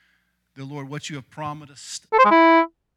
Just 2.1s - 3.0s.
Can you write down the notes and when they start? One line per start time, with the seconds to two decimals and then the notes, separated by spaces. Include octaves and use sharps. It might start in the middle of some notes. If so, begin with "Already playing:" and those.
2.13 A4
2.19 C5
2.25 G#3
2.31 E4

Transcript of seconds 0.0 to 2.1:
The Lord, what you have promised